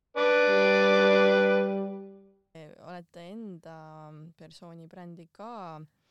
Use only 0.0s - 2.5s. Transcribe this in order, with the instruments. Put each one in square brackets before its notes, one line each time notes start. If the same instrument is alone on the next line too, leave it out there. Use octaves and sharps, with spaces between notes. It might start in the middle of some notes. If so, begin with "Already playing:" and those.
[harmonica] D4 B4 D5
[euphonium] G3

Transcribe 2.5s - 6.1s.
olete enda persooni brändi ka